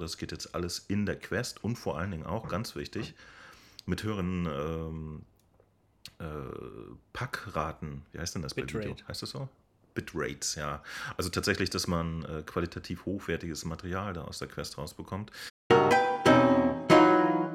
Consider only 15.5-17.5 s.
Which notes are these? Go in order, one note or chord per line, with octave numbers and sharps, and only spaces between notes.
C#2 G2 F#4 A#4
B4 G5
E2 B2 C4 C#4 D#4
E3 F#3 D#4 F4 F#4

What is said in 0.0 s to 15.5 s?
Das geht jetzt alles in der Quest und vor allen Dingen auch, ganz wichtig, mit höheren ähm, äh, Packraten, wie heißt denn das Bitrate. Video? Heißt das so? Bitrates, ja. Also tatsächlich, dass man äh, qualitativ hochwertiges Material da aus der Quest rausbekommt.